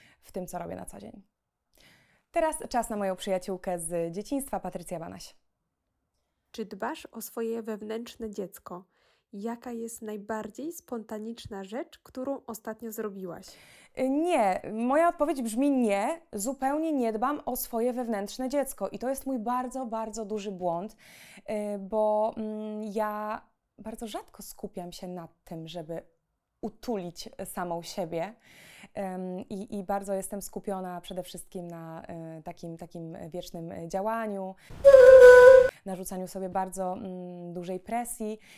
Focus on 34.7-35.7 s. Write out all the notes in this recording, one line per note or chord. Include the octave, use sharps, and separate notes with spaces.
C#5
C5
B4
C5
B4
C5